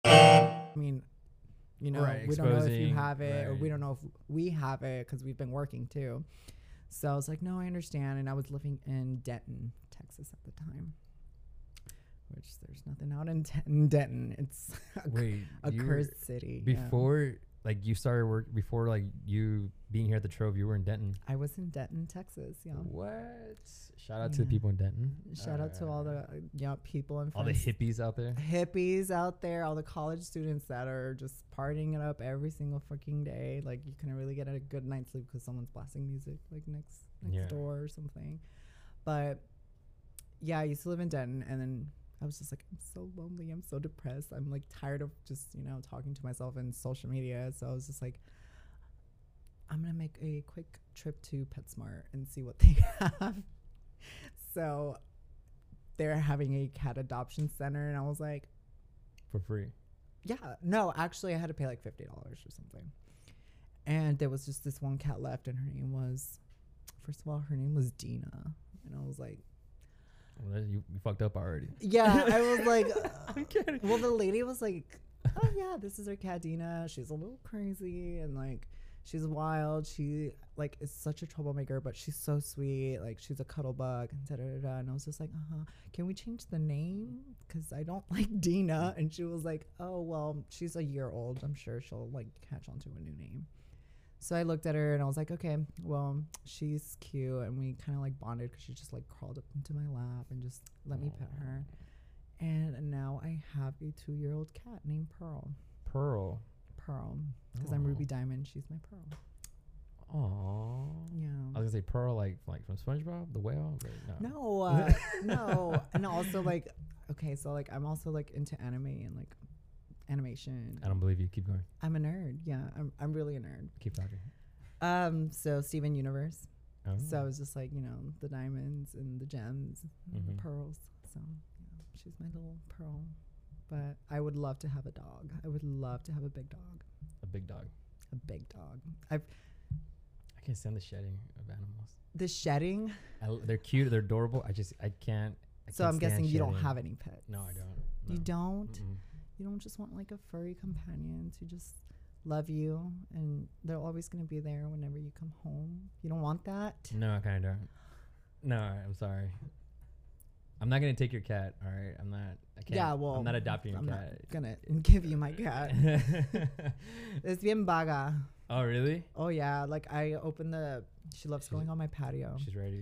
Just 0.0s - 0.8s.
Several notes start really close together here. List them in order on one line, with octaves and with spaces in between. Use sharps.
A#2 E3 D#3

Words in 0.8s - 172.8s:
mean, you know, Right, we don't know if you have it or we don't know if we have it because we've been working too. So I was like, no, I understand. And I was living in Denton, Texas at the time, which there's nothing out in, Den- in Denton. It's a, Wait. a you were- cursed city. yeah. Before like you started work before like you being here at the Trove, you were in Denton. I was in Denton, Texas. Yeah. What? Shout out to the people in Denton. Shout out to all the uh, yeah, people and all the hippies out there. hippies out there, all the college students that are just partying it up every single fucking day. Like you couldn't really get a good night's sleep because someone's blasting music like next next Yeah. door or something. But yeah, I used to live in Denton, and then I was just like, I'm so lonely. I'm so depressed. I'm like tired of just you know talking to myself in social media. So I was just like. I'm gonna make a quick trip to PetSmart and see what they have. So they're having a cat adoption center, and I was like, For free. yeah, no, actually, I had to pay like fifty dollars or something. And there was just this one cat left, and her name was, first of all, her name was Dina, and I was like, Well, you, you fucked up already. yeah, I was like, I'm kidding. well, the lady was like, oh yeah, this is her Cadina. She's a little crazy and like she's wild. She like is such a troublemaker, but she's so sweet. Like she's a cuddle bug and da da da. da. And I was just like, uh huh. Can we change the name? Because I don't like Dina. And she was like, oh well, she's a year old. I'm sure she'll like catch on to a new name. So I looked at her and I was like, okay, well, she's cute. And we kind of like bonded because she just like crawled up into my lap and just let me pet her. And now I have a two year old cat named Pearl. Pearl. Pearl. Because I'm Ruby Diamond. She's my Pearl. Oh. Yeah. I was gonna say Pearl, like like from SpongeBob, the whale. No. No, uh, no. And also, like, okay, so like, I'm also like into anime and like animation. I don't believe you. Keep going. I'm a nerd. Yeah, I'm, I'm really a nerd. Keep talking. Um, so Steven Universe. Oh. So it's just like, you know, the diamonds and the gems, and Mhm. the pearls. So yeah, she's my little pearl. But I would love to have a dog. I would love to have a big dog. a big dog. A big dog. I've I can't stand the shedding of animals. the shedding. I l they're cute. They're adorable. I just I can't. I so can't I'm guessing stand you don't have any pets. No, I don't. You don't. Mm-mm. You don't just want like a furry companion to just love you and they're always going to be there whenever you come home. You don't want that? No, I kind of don't. No, I'm sorry. I'm not gonna take your cat. All right, I'm not. I can't. Yeah, well, I'm not adopting your I'm not cat. going to give you my cat. Es bien vaga. oh, really? Oh yeah, like I open the she loves She's- going on my patio. She's ready